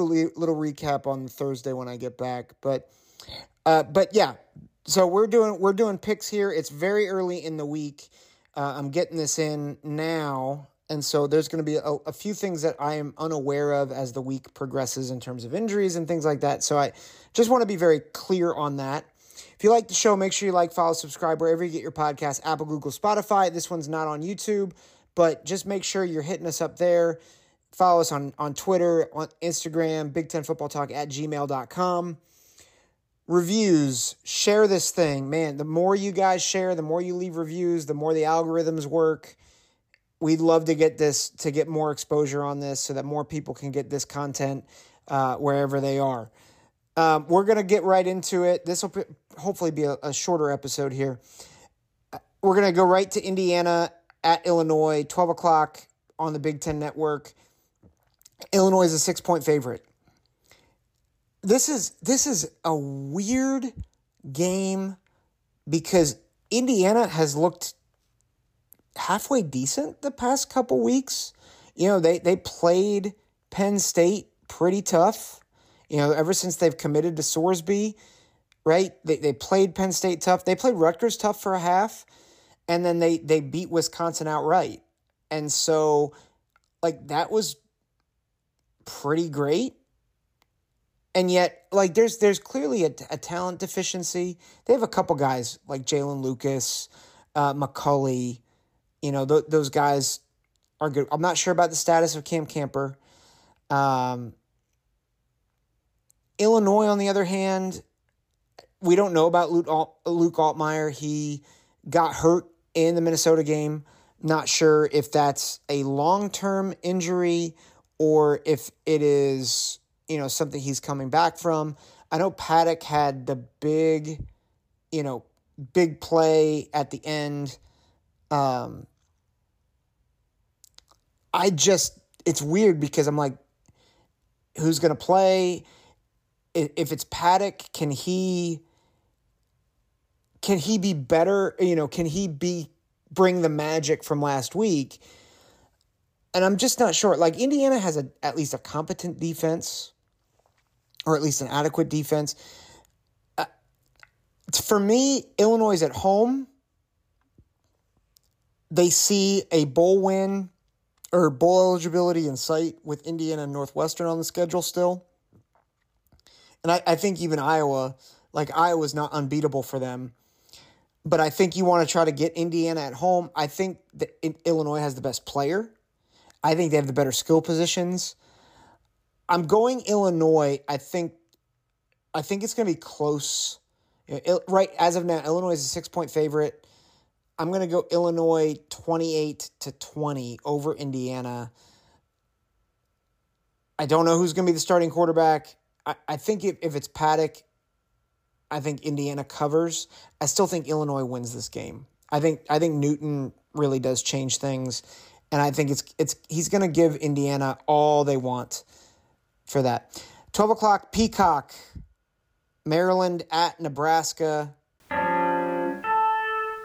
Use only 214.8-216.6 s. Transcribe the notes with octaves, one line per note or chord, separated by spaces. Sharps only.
F3 G3 C#4 D4
A4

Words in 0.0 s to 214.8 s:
a little recap on Thursday when I get back, but uh, but yeah. So we're doing we're doing picks here. It's very early in the week. Uh, I'm getting this in now, and so there's going to be a, a few things that I am unaware of as the week progresses in terms of injuries and things like that. So I just want to be very clear on that. If you like the show, make sure you like, follow, subscribe wherever you get your podcast Apple, Google, Spotify. This one's not on YouTube, but just make sure you're hitting us up there. Follow us on, on Twitter, on Instagram, Big Ten Football Talk at gmail.com. Reviews, share this thing. Man, the more you guys share, the more you leave reviews, the more the algorithms work. We'd love to get this, to get more exposure on this so that more people can get this content uh, wherever they are. Um, we're going to get right into it. This will hopefully be a, a shorter episode here. We're going to go right to Indiana at Illinois, 12 o'clock on the Big Ten Network. Illinois is a six point favorite. This is this is a weird game because Indiana has looked halfway decent the past couple weeks. You know, they they played Penn State pretty tough. You know, ever since they've committed to Sorsby, right? They, they played Penn State tough. They played Rutgers tough for a half, and then they they beat Wisconsin outright. And so, like that was pretty great. And yet, like there's there's clearly a, a talent deficiency. They have a couple guys like Jaylin Lucas, uh, McCulley. You know, th- those guys are good. I'm not sure about the status of Cam Camper. Um, Illinois, on the other hand, we don't know about Luke, Alt- Luke Altmyer. He got hurt in the Minnesota game. Not sure if that's a long term injury or if it is, you know, something he's coming back from. I know Paddock had the big, you know, big play at the end. Um, I just, it's weird because I'm like, who's going to play? If it's Paddock, can he can he be better? You know, can he be bring the magic from last week? And I'm just not sure. Like Indiana has a at least a competent defense, or at least an adequate defense. Uh, for me, Illinois is at home. They see a bowl win or bowl eligibility in sight with Indiana and Northwestern on the schedule still. And I, I think even Iowa, like Iowa's not unbeatable for them. But I think you want to try to get Indiana at home. I think that Illinois has the best player. I think they have the better skill positions. I'm going Illinois. I think I think it's going to be close. Right as of now, Illinois is a six point favorite. I'm going to go Illinois 28 to 20 over Indiana. I don't know who's going to be the starting quarterback. I, I think if, if it's Paddock, I think Indiana covers. I still think Illinois wins this game. I think I think Newton really does change things, and I think it's it's he's going to give Indiana all they want for that. Twelve o'clock, Peacock, Maryland at Nebraska.